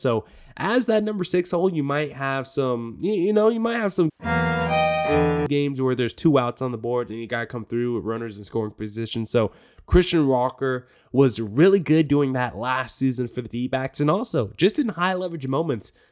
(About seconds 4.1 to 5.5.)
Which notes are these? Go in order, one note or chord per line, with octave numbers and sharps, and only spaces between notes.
E2 F#3 A#3 B3 A#4 F5
D#5 G5
E2 D3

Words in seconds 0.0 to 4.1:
So as that number six hole, you might have some, you know, you might have some